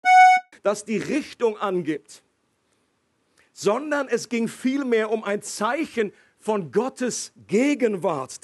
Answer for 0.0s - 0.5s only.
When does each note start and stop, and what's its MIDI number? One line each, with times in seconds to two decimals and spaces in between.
0.05 0.36 78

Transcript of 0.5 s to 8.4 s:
das die Richtung angibt, sondern es ging vielmehr um ein Zeichen von Gottes Gegenwart.